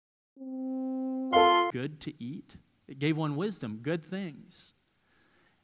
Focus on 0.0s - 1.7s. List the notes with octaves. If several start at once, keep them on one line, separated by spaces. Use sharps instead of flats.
C4
F4 A4 F5 C6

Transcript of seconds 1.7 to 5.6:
good to eat. It gave one wisdom, good things.